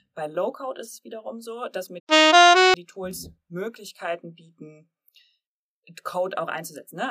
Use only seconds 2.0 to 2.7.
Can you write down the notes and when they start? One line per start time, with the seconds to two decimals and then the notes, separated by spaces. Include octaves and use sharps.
2.11 D#4
2.33 F4
2.55 F#4